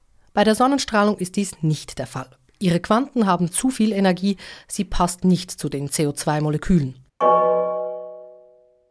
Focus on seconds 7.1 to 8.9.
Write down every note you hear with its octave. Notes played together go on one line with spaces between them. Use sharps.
F#4 B4 D5 D#5 G#5 C#6